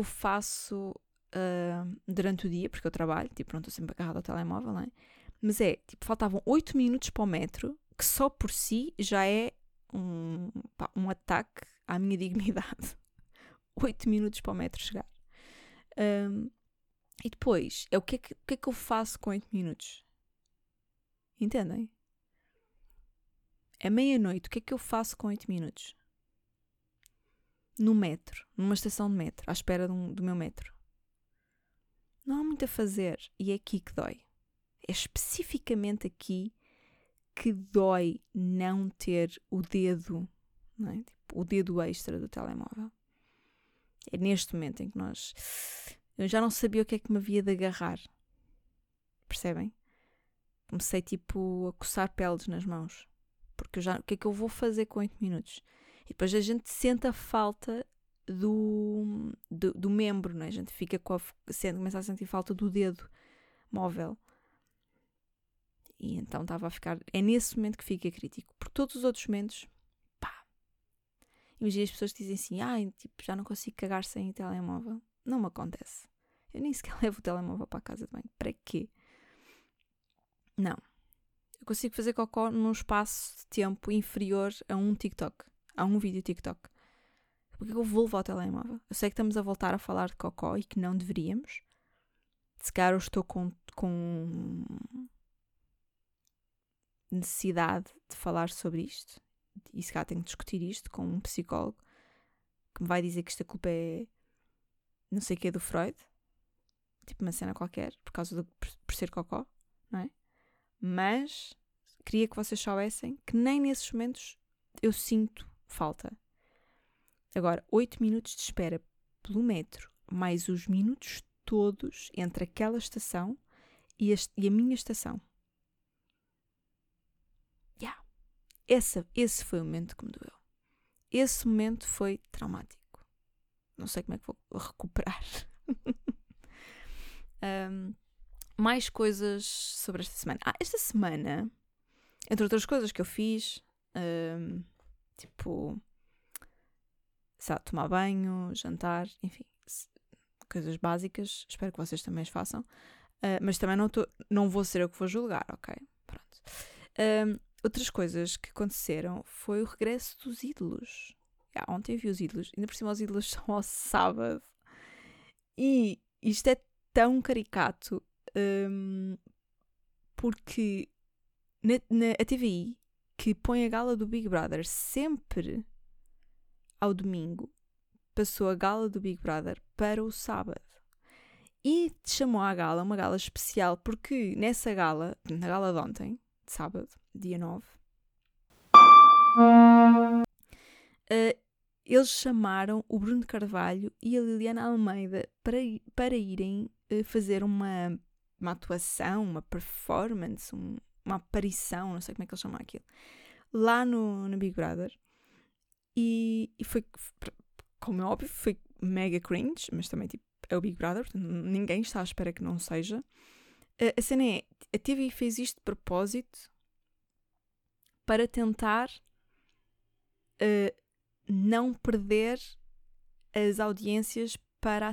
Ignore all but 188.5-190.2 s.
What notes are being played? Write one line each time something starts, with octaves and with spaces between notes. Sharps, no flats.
D6
A#3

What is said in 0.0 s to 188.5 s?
faço uh, durante o dia, porque eu trabalho, tipo, não estou sempre agarrada ao telemóvel, não é? Mas é, tipo, faltavam 8 minutos para o metro, que só por si já é um, pá, um ataque à minha dignidade. 8 minutos para o metro chegar. Um, e depois, é o que é que, o que é que eu faço com 8 minutos? Entendem? É meia-noite, o que é que eu faço com 8 minutos? No metro, numa estação de metro, à espera um, do meu metro. Não há muito a fazer e é aqui que dói. É especificamente aqui que dói não ter o dedo, é? tipo, o dedo extra do telemóvel. É neste momento em que nós. Eu já não sabia o que é que me havia de agarrar. Percebem? Comecei tipo a coçar peles nas mãos porque já, o que é que eu vou fazer com 8 minutos? E depois a gente sente a falta do, do, do membro, não é? A gente fica com a, sente, começa a sentir falta do dedo móvel. E então estava a ficar. É nesse momento que fica crítico. Por todos os outros momentos, pá. Imagina as pessoas que dizem assim: ah, tipo, já não consigo cagar sem telemóvel. Não me acontece. Eu nem sequer levo o telemóvel para a casa de banho. Para quê? Não eu consigo fazer cocó num espaço de tempo inferior a um TikTok, a um vídeo TikTok. Porque eu vou levar o telemóvel. Eu sei que estamos a voltar a falar de cocó e que não deveríamos. Se calhar eu estou com, com necessidade de falar sobre isto. E se calhar tenho que discutir isto com um psicólogo que me vai dizer que esta culpa é não sei o que é do Freud. Tipo uma cena qualquer, por causa do por ser cocó, não é? Mas queria que vocês soubessem que nem nesses momentos eu sinto falta. Agora, 8 minutos de espera pelo metro, mais os minutos todos entre aquela estação e a, e a minha estação. Yeah. Essa, esse foi o momento que me doeu. Esse momento foi traumático. Não sei como é que vou recuperar. um, mais coisas sobre esta semana. Ah, esta semana, entre outras coisas que eu fiz, um, tipo, sabe, tomar banho, jantar, enfim, coisas básicas. Espero que vocês também as façam. Uh, mas também não, tô, não vou ser eu que vou julgar, ok? Pronto. Um, outras coisas que aconteceram foi o regresso dos ídolos. Yeah, ontem vi os ídolos, ainda por cima os ídolos são ao sábado. E isto é tão caricato um, porque na, na, a TVI, que põe a gala do Big Brother sempre ao domingo, passou a gala do Big Brother para o sábado. E chamou à gala uma gala especial, porque nessa gala, na gala de ontem, de sábado, dia 9, uh,